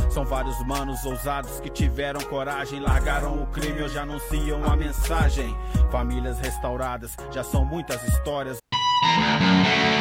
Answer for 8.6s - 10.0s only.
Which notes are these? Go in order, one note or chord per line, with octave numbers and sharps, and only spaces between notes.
B5
E2 A#5
D2
F#2
A3 F#4